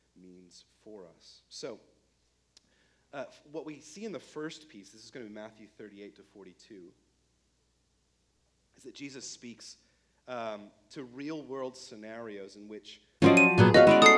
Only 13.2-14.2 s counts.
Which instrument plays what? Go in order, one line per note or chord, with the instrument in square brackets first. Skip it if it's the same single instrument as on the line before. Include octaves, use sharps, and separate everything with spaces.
[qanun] F3 F#3 D5 [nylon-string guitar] C#4 C5 D#5
[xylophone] D#7
[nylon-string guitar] A#2 F#3 B3 [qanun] G#4
[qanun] B3 F#4 [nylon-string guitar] B4 C#5 F5 [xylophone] D#5
[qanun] G#3 C#4 D5 [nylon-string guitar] E4
[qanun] A4 [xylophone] D#6 C7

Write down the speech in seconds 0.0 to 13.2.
means for us. So, uh, what we see in the first piece, this is going to be Matthew 38 to 42, is that Jesus speaks um, to real world scenarios in which